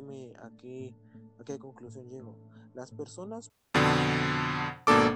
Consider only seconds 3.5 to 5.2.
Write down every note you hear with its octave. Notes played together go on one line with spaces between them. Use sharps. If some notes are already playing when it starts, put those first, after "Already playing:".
F2 B2 D3
G#1 B2 A#3 D4 A4 D6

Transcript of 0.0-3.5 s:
me, a qué, a qué conclusión llego? Las personas